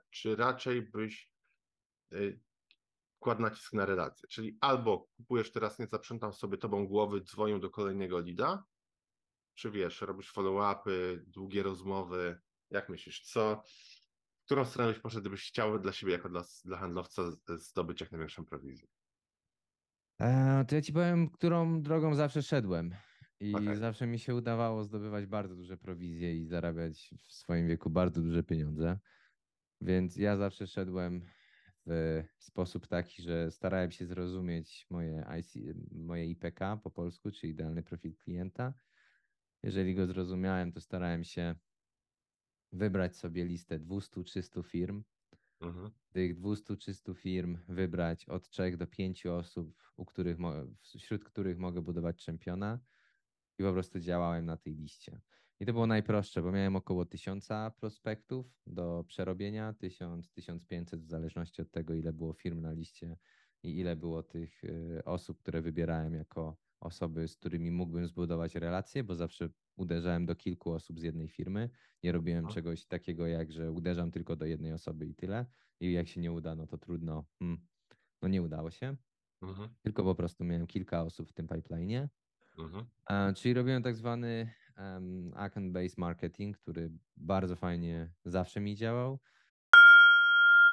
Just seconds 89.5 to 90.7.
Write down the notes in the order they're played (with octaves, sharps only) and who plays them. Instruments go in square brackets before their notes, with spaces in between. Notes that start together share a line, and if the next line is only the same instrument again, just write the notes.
[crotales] F6